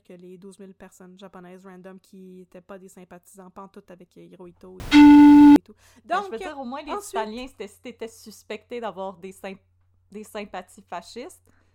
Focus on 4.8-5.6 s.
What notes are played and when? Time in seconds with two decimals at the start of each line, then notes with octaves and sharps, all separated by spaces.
4.93 D4